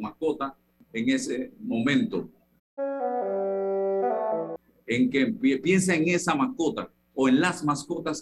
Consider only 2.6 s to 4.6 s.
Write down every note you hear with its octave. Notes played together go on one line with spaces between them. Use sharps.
C#4
B3
G3
B3
A3
E3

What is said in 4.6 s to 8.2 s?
en que piensa en esa mascota o en las mascotas